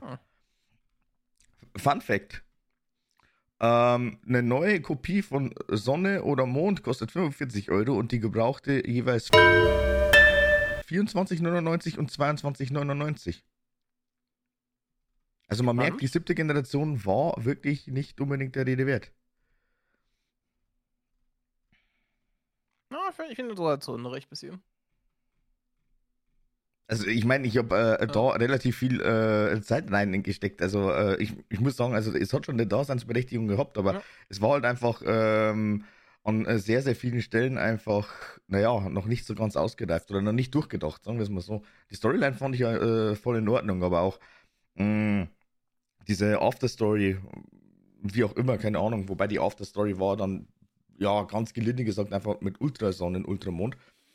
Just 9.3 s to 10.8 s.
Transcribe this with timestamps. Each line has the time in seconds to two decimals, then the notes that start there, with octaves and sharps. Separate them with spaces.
9.33 G2 F4 A4 D#5 B5 G6 C#7
9.64 C2 D5
10.13 B1 A6 E7 G7